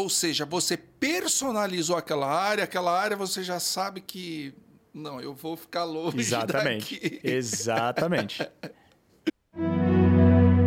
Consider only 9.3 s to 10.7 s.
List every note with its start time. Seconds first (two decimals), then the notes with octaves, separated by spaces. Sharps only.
9.57 F#2 E3 B3 E4
9.85 F#4
10.13 E4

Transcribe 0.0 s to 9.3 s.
Ou seja, você personalizou aquela área, aquela área você já sabe que não, eu vou ficar longe Exatamente. daqui. Exatamente.